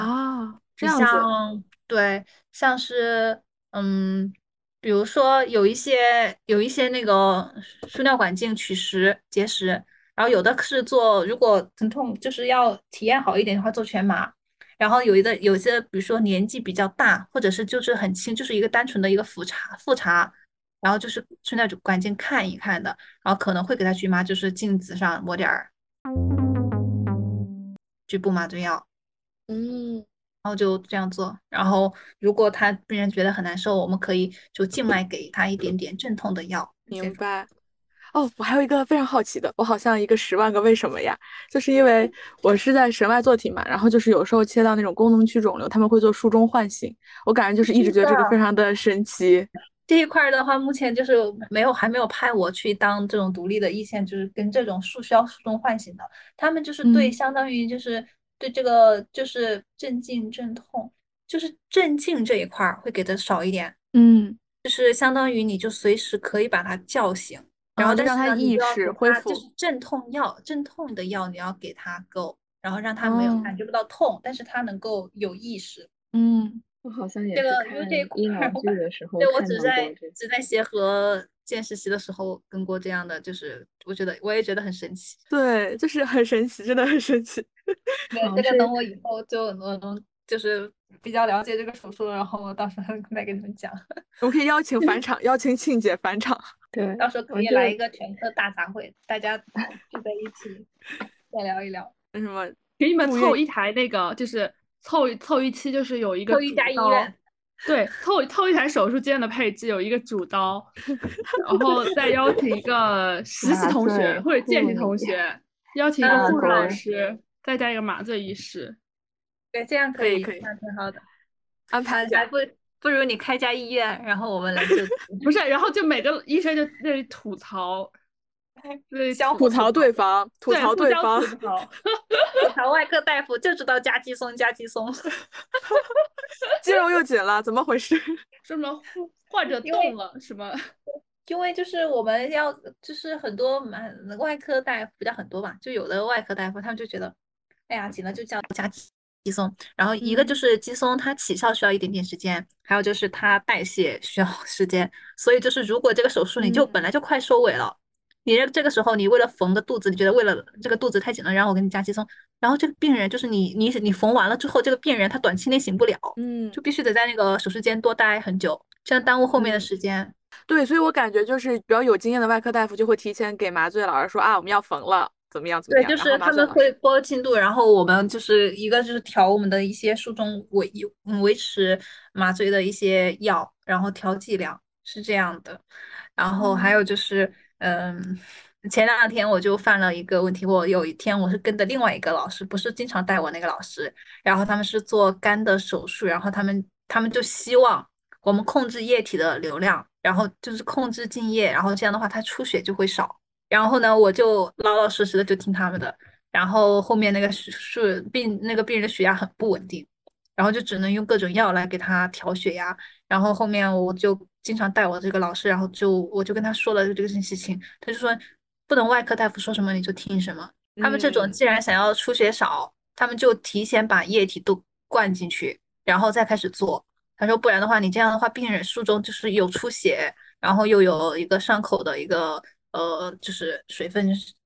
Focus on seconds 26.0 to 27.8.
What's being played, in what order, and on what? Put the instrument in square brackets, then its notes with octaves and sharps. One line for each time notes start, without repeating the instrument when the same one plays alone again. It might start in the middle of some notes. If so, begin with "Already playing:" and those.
[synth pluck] C4
[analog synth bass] F2
[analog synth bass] F#2 [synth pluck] C#4
[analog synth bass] G2 [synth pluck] C4
[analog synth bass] G#2 [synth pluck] B3
[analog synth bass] G#2 [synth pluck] G#3
[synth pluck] G3